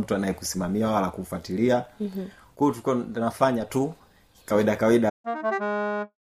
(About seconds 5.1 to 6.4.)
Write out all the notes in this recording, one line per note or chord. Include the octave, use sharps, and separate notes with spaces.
A#3
D#4
A3
G4
G#3